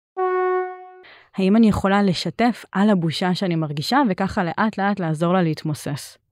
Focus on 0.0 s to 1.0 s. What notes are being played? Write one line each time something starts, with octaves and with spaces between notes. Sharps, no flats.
F#4